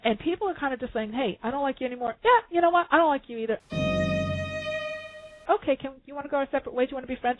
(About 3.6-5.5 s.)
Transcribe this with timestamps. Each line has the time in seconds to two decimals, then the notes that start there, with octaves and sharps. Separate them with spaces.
3.71 F#1 F#2 D#3 G#3 C4 D#5
4.34 D#5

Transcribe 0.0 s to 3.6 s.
And people are kind of just saying, "Hey, I don't like you anymore." Yeah, you know what? I don't like you either.